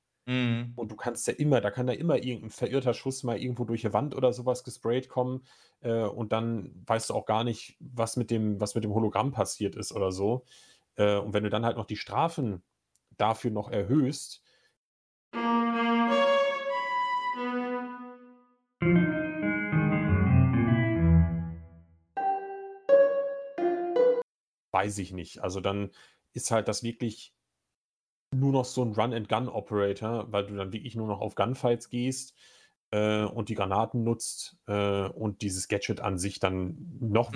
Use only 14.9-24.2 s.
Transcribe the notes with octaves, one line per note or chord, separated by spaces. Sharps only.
A#3
A#3
C#5
B5
B3
F3
D#4
D#4
G#3
D#3
G#3
F#2
C3
A#2
E4
E2
G4
C#5
F4
B4